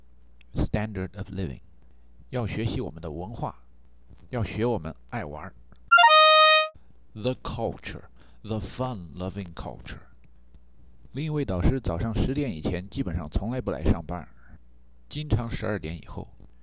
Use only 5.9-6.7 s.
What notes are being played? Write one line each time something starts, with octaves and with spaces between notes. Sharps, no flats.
F6
F5
A#5
D#5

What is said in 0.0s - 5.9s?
（standard of living）。要学习我们的文化，要学我们爱玩